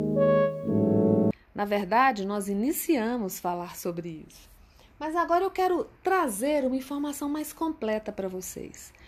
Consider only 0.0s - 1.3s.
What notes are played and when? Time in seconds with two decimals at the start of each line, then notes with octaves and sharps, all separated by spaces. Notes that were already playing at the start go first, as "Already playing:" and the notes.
Already playing: D#2 D#3 G#3
0.16 C#5
0.64 A1 G#2 F#3 A3